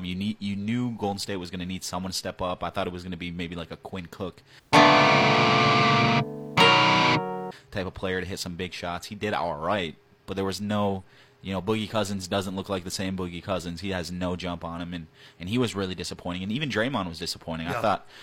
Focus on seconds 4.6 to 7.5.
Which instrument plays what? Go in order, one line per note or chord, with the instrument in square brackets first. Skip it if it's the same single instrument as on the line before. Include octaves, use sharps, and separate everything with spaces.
[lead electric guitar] C#2 A#2 [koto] D3 A3 B3
[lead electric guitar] B2 D#3 [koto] F#3 A#4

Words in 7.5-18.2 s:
type of player to hit some big shots. He did all right, but there was no you know, Boogie Cousins doesn't look like the same Boogie Cousins. He has no jump on him, and, and he was really disappointing. And even Draymond was disappointing. Yeah. I thought